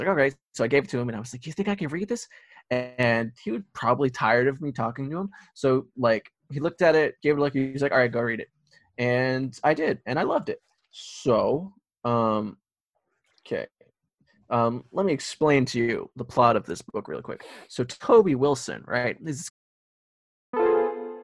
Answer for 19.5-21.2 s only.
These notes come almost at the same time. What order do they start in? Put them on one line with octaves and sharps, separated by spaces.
B3 A4 F4 C5 G#4